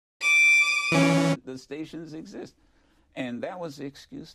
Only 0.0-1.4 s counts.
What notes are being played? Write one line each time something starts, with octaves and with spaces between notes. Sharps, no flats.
D6 D#7
E3 C#4